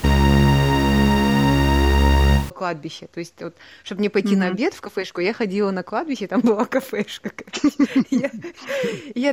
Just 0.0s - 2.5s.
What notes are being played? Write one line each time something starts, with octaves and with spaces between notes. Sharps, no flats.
C#2 A#5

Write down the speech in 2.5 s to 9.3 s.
кладбища. То есть, вот, чтобы не пойти mm-hmm. на обед в кафешку, я ходила на кладбище, там была кафешка. Я